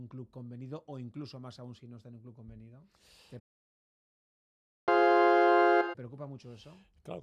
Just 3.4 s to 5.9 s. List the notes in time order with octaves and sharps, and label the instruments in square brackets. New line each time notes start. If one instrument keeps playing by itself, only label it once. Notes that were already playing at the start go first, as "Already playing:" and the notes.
[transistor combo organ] F4 G#4 C5 F5